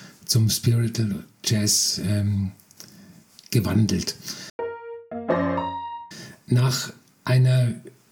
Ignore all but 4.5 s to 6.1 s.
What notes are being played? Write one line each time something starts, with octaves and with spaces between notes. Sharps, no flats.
A#4
A#3
F#2 F3 C#4 C5 D5 A#6
A#5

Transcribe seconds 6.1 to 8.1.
Nach einer